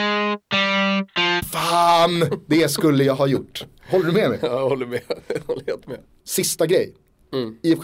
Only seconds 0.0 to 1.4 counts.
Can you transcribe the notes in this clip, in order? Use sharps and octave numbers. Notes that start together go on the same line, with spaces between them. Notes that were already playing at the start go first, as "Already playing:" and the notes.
Already playing: G#3
G3
F3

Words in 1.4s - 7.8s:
fan! Det skulle jag ha gjort. Håller du med mig? Jag håller med, jag håller helt med. Sista grej. IFK